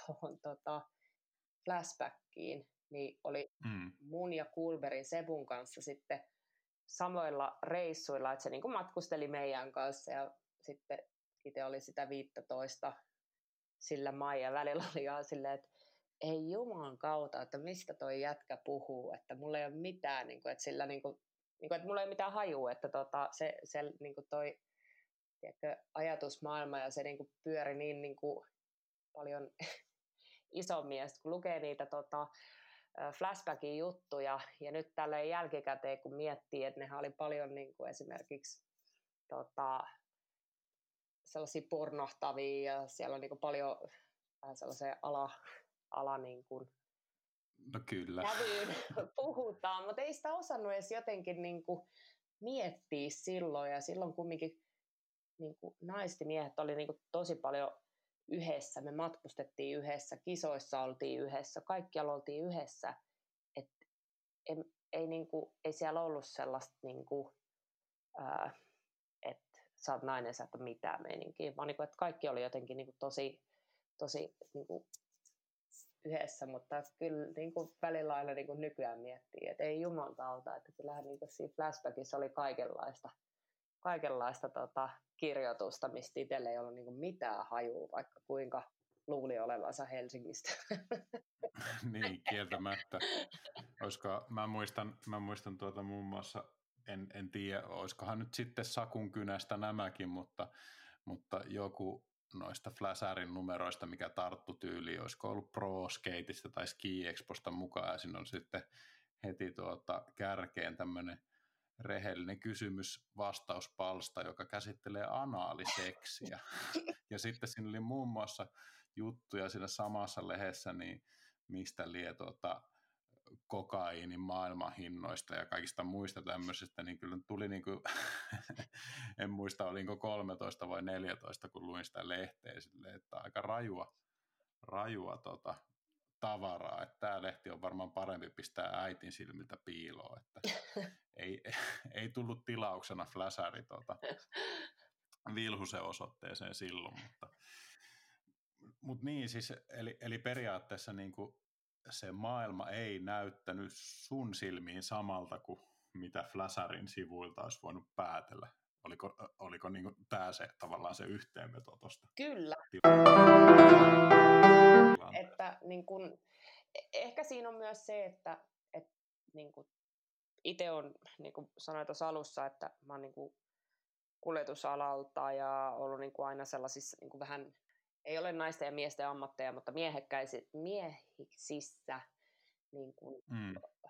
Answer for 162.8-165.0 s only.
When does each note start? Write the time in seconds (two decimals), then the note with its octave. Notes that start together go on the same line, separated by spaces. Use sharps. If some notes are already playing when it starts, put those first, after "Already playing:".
162.84 E3 E5
163.06 D5
163.16 G3
163.27 E4
163.48 E3 F4
163.58 E4
163.69 F4
163.79 E3
164.10 E3 G4
164.42 G3 G4
164.74 A#3